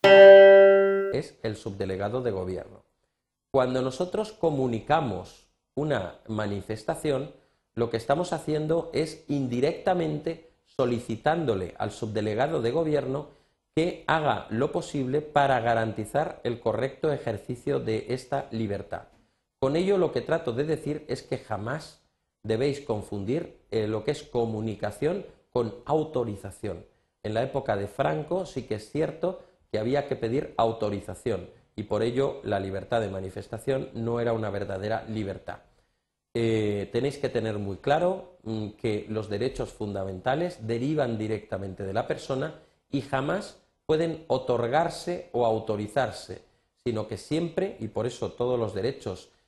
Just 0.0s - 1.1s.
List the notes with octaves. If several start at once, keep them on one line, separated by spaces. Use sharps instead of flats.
G3